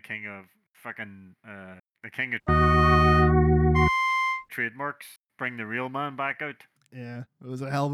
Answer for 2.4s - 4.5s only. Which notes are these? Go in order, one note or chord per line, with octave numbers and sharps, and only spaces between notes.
D#2 F#4 D#5
C6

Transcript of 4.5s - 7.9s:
trademarks. Bring the real man back out. Yeah, it was a hell